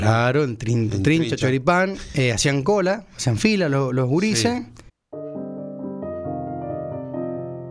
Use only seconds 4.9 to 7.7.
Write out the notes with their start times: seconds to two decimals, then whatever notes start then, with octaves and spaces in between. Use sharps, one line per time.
5.12 D3 D#5
5.35 G3 C4
5.57 D3 D5
5.79 G3 C4
6.02 F2 D#5
6.24 C3 D#3 F5
6.47 F2 F5
6.61 D5
6.69 C3 D#3 D#5
6.91 C3 D5
7.13 F3 C4 F4 D#5
7.36 C3